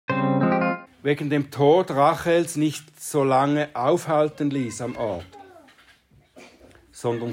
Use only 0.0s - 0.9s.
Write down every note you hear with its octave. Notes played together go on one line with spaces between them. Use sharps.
C#3 G3 C4 C5
F3 G#3 C4
G4
F4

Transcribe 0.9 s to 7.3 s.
wegen dem Tod Rachels nicht so lange aufhalten ließ am Ort, sondern